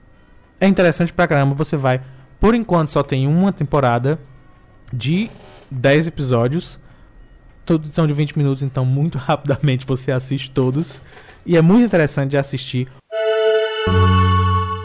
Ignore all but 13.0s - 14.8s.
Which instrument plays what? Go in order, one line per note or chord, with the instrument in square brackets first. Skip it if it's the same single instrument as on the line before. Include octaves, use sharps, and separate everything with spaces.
[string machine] A4 F#6 [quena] E5
[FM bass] F#2 [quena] C#6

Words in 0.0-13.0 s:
É interessante pra caramba, você vai. Por enquanto só tem uma temporada de 10 episódios. Todos são de 20 minutos, então muito rapidamente você assiste todos. E é muito interessante de assistir.